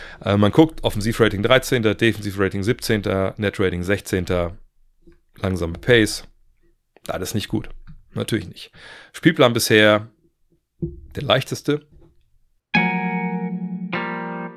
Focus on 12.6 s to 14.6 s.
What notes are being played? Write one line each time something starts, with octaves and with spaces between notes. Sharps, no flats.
F3 F#3 A3 A#4 F#5 G#5
F3 G3 A#3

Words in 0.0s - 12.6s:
Äh, man guckt, Offensivrating 13., Defensivrating 17., Netrating 16., langsame Pace. Alles nicht gut. Natürlich nicht. Spielplan bisher der leichteste.